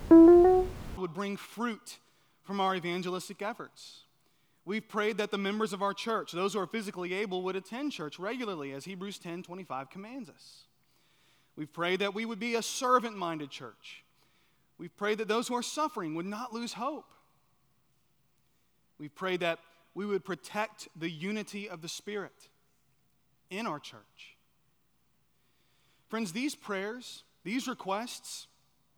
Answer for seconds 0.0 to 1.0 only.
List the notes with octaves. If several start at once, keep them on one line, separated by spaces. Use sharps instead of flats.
E4
F4
F#4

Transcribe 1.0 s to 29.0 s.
would bring fruit from our evangelistic efforts. We've prayed that the members of our church, those who are physically able, would attend church regularly as Hebrews 10 25 commands us. We've prayed that we would be a servant minded church. We've prayed that those who are suffering would not lose hope. We've prayed that we would protect the unity of the Spirit in our church. Friends, these prayers, these requests,